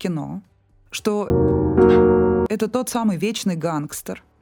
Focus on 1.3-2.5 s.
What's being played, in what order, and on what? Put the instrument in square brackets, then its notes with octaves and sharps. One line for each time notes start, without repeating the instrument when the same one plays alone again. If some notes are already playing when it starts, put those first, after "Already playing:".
Already playing: [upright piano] F1 D#2 D#3 [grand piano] F#3 A#3
[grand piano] F#3 A#3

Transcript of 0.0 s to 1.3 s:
кино, что